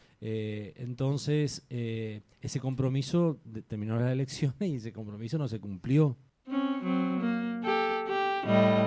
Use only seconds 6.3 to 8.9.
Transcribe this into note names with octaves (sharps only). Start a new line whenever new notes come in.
C4 C#4
F#3 C4
A#3
G4 A4
G4
A2 G3 D#5